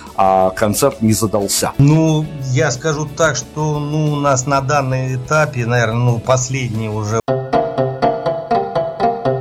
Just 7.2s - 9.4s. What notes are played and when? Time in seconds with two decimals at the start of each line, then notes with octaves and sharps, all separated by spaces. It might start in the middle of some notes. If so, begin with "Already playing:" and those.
7.28 C3
7.53 E3 A#3 D4
7.78 C3
8.02 E3 A#3 D4
8.26 E3
8.51 G3 A#3
8.76 E3
9.00 G3 A#3
9.25 C3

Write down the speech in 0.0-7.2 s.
а, концерт не задался? Ну, я скажу так, что ну, у нас на данном этапе, наверное, ну, последние уже